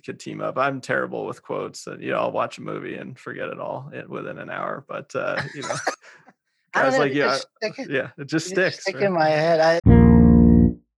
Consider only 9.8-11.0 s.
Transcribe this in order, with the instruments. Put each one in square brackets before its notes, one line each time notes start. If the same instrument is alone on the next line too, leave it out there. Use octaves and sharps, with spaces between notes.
[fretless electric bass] D#1 A#1 D#2 A#3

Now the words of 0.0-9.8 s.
could team up. I'm terrible with quotes, and you know, I'll watch a movie and forget it all within an hour. But uh, you know, Guys like yeah, yeah, it just sticks. Stick right? in my head. I,